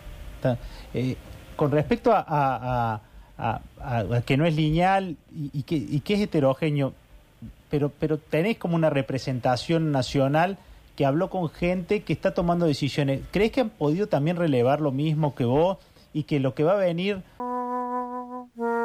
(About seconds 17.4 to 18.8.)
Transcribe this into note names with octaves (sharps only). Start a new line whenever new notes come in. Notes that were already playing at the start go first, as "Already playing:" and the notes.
Already playing: B3
A#3